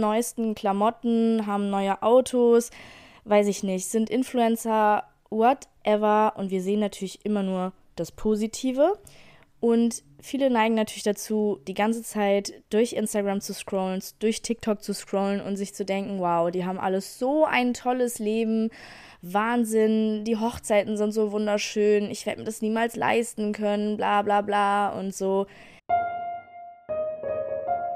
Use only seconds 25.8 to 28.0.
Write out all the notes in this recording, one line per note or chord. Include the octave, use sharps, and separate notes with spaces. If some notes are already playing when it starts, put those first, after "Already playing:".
F5
D#5
C#5
D#5
C#5
F5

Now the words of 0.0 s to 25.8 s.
neuesten Klamotten, haben neue Autos, weiß ich nicht, sind Influencer, whatever. Und wir sehen natürlich immer nur das Positive. Und viele neigen natürlich dazu, die ganze Zeit durch Instagram zu scrollen, durch TikTok zu scrollen und sich zu denken, wow, die haben alles so ein tolles Leben, Wahnsinn, die Hochzeiten sind so wunderschön, ich werde mir das niemals leisten können, bla bla bla und so.